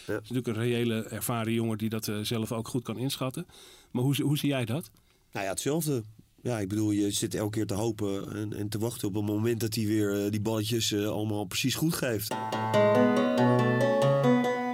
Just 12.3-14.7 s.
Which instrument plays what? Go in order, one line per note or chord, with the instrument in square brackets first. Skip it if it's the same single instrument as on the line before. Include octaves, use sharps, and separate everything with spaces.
[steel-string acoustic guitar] A2
A2
G#3
B3
C#4
B2
A3
C#4
C#3
B3
B3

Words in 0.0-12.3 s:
Het is natuurlijk een reële ervaren jongen die dat zelf ook goed kan inschatten. Maar hoe, hoe zie jij dat? Nou ja, hetzelfde. Ja, ik bedoel, je zit elke keer te hopen en, en te wachten op een moment dat hij weer eh, die balletjes eh, allemaal precies goed geeft.